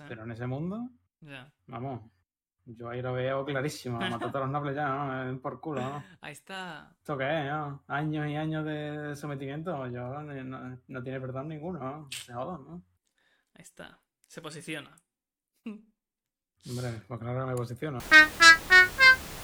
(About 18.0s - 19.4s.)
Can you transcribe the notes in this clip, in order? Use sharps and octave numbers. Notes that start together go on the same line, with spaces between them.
D#4
E4
F#4
C5